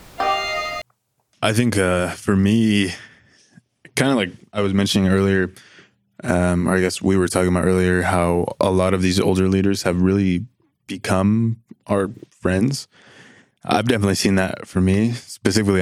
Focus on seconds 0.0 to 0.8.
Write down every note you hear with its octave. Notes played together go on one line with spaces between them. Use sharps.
G4 D#5 F5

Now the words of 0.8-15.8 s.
I think uh, for me, kind of like I was mentioning earlier, um, or I guess we were talking about earlier, how a lot of these older leaders have really become our friends. I've definitely seen that for me specifically.